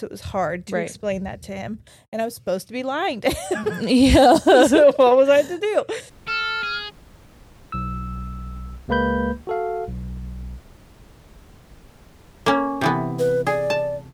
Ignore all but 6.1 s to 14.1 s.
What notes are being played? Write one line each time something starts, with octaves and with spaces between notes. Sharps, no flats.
A4 F6
G#4
B1 E6
C#2 G#3 A#3 B4 B5 G6
F#4 A4 F5
B1
A#3 C#4
C3 E3 B3
B4
G#4 D5
A5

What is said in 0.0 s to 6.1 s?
So it was hard to Right. explain that to him. And I was supposed to be lying to him. Yeah. so what was I to do?